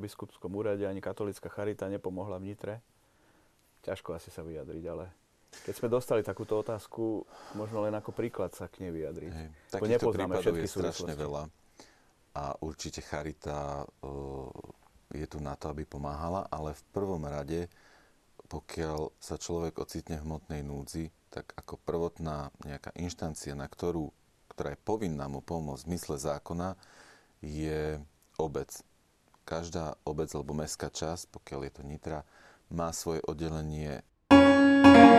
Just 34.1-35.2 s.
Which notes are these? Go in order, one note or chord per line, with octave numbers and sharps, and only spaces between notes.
C#4
C#4
A#3
C#4